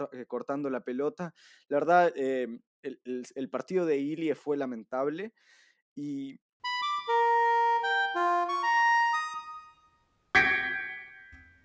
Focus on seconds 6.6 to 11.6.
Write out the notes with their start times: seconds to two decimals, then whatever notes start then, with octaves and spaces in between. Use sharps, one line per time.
6.64 B5
6.82 D6
7.08 A#4
7.83 G5
8.15 F4
8.49 C#6
8.63 A#5
9.13 D#6
10.35 G6 G#6 A#6 B6 C#7 D7